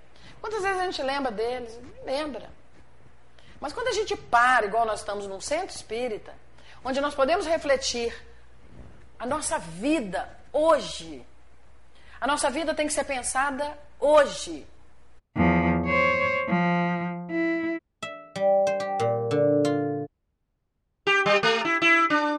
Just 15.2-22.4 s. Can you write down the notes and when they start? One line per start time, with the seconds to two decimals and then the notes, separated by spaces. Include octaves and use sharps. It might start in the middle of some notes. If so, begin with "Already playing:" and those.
15.36 E2 F3
15.86 C5 C#5
16.49 F3
17.31 E4
18.02 E5
18.36 G3
18.67 C5
18.80 G4
19.00 A#2
19.31 D3
19.65 F4
21.07 G4
21.26 G3
21.43 A3
21.65 E4
21.82 E4
22.10 D4